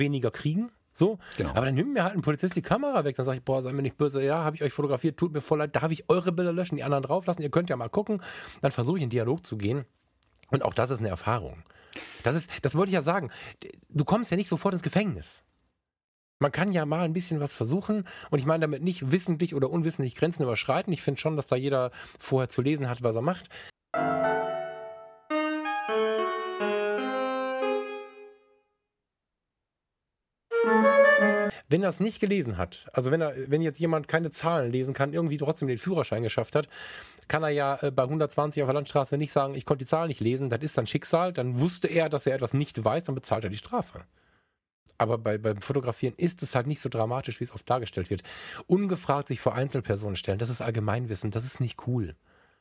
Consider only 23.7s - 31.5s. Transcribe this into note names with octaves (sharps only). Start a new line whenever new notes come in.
F2 D#3 E5 F5
F#4 A4 F#5
D#4
G#5
A3
F#4
G#3
C4
G#4
A#4
A3
C#5
D5
G#3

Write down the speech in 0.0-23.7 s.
weniger kriegen. So, genau. aber dann nimmt mir halt ein Polizist die Kamera weg, dann sage ich, boah, sei mir nicht böse, ja, habe ich euch fotografiert, tut mir voll leid, darf ich eure Bilder löschen, die anderen drauflassen, ihr könnt ja mal gucken. Dann versuche ich in Dialog zu gehen. Und auch das ist eine Erfahrung. Das ist, das wollte ich ja sagen. Du kommst ja nicht sofort ins Gefängnis. Man kann ja mal ein bisschen was versuchen und ich meine damit nicht wissentlich oder unwissentlich Grenzen überschreiten. Ich finde schon, dass da jeder vorher zu lesen hat, was er macht.